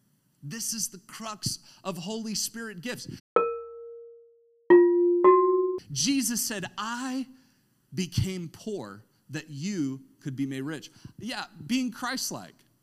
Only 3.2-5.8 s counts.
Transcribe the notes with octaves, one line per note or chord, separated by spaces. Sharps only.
A#4
F4
F#4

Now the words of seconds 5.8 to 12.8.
Jesus said, I became poor that you could be made rich. Yeah, being Christ like.